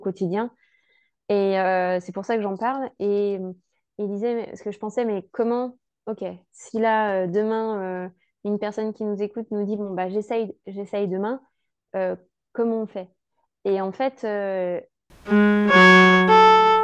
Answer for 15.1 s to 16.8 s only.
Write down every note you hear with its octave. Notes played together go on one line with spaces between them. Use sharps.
G#3
F#3 C#5
A4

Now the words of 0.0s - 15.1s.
quotidien. Et c'est pour ça que j'en parle. Et il disait, ce que je pensais, mais comment, ok, si là, demain, une personne qui nous écoute nous dit, bon, bah, j'essaye, j'essaye demain, euh, comment on fait? Et en fait, euh,